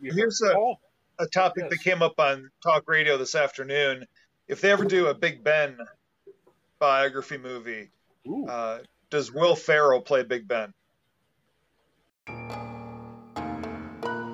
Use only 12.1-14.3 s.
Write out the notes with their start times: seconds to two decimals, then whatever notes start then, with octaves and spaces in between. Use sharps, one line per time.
12.27 D#1 D7
12.50 B3 D4 G#4
13.36 F1 D#2 C4 F4 G#4
13.63 A3
14.03 A#2 A#4 A#5 B5 F#6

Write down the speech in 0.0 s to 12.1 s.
we Here's heard? a- Paul? A topic Yes. that came up on talk radio this afternoon. If they ever do a Big Ben biography movie, uh, does Will Ferrell play Big Ben?